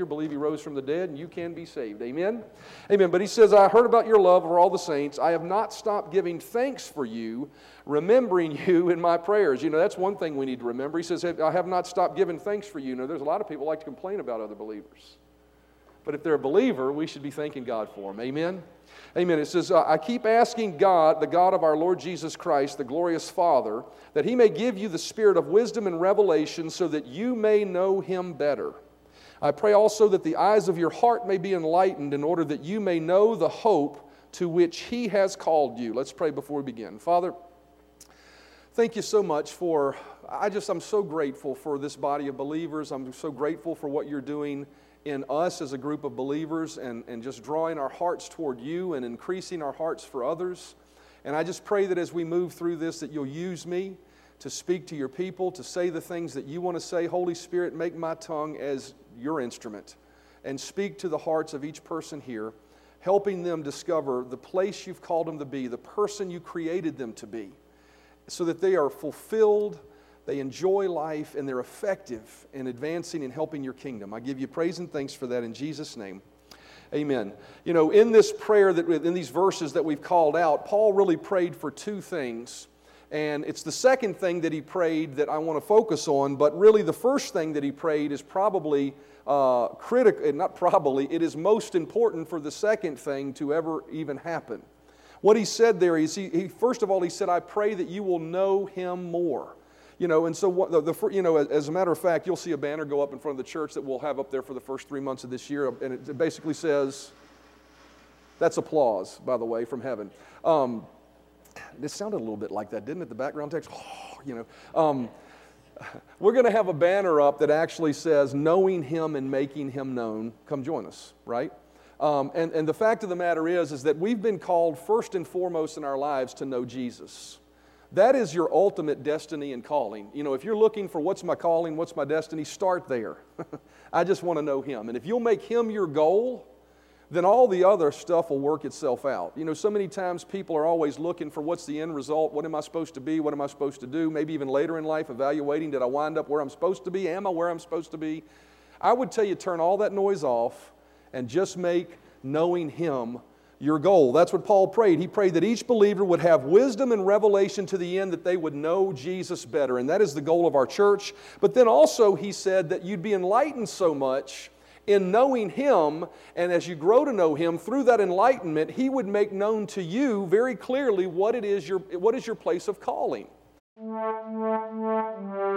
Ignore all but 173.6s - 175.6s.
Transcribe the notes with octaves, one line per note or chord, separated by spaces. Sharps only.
A3
A3
A3
G3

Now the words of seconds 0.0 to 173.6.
Believe He rose from the dead, and you can be saved. Amen? Amen. But He says, I heard about your love for all the saints. I have not stopped giving thanks for you, remembering you in my prayers. You know, that's one thing we need to remember. He says, I have not stopped giving thanks for you. You know, there's a lot of people like to complain about other believers. But if they're a believer, we should be thanking God for them. Amen? Amen. It says, I keep asking God, the God of our Lord Jesus Christ, the glorious Father, that He may give you the spirit of wisdom and revelation so that you may know Him better. I pray also that the eyes of your heart may be enlightened in order that you may know the hope to which He has called you. Let's pray before we begin. Father, thank you so much for, I just, I'm so grateful for this body of believers. I'm so grateful for what you're doing in us as a group of believers and, and just drawing our hearts toward you and increasing our hearts for others. And I just pray that as we move through this, that you'll use me to speak to your people, to say the things that you want to say. Holy Spirit, make my tongue as your instrument and speak to the hearts of each person here, helping them discover the place you've called them to be, the person you created them to be, so that they are fulfilled they enjoy life and they're effective in advancing and helping your kingdom. I give you praise and thanks for that in Jesus' name. Amen. You know, in this prayer, that in these verses that we've called out, Paul really prayed for two things. And it's the second thing that he prayed that I want to focus on, but really the first thing that he prayed is probably uh, critical, not probably, it is most important for the second thing to ever even happen. What he said there is, he, he first of all, he said, I pray that you will know him more. You know, and so what, the, the, you know, as a matter of fact, you'll see a banner go up in front of the church that we'll have up there for the first three months of this year, and it, basically says, "That's applause, by the way, from heaven." Um, this sounded a little bit like that, didn't it? The background text, oh, you know. Um, we're going to have a banner up that actually says, "Knowing Him and making Him known." Come join us, right? Um, and, and the fact of the matter is, is that we've been called first and foremost in our lives to know Jesus. That is your ultimate destiny and calling. You know, if you're looking for what's my calling, what's my destiny, start there. I just want to know Him. And if you'll make Him your goal, then all the other stuff will work itself out. You know, so many times people are always looking for what's the end result? What am I supposed to be? What am I supposed to do? Maybe even later in life, evaluating did I wind up where I'm supposed to be? Am I where I'm supposed to be? I would tell you, turn all that noise off and just make knowing Him your goal. That's what Paul prayed. He prayed that each believer would have wisdom and revelation to the end that they would know Jesus better. And that is the goal of our church. But then also, he said that you'd be enlightened so much in knowing Him, and as you grow to know Him, through that enlightenment, He would make known to you very clearly what it is your, what is your place of calling.